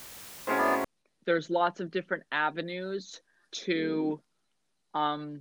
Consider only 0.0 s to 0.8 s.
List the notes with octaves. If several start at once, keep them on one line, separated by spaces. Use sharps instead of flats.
A2 F#3 G#3 C4 C#4
B3 E4 D5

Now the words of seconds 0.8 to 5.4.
there's lots of different avenues to um li-